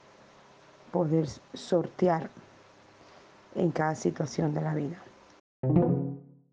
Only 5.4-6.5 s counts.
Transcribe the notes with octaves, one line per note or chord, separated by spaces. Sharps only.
C3
D#3
F3
B3
C#3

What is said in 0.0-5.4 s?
poder sortear en cada situación de la vida.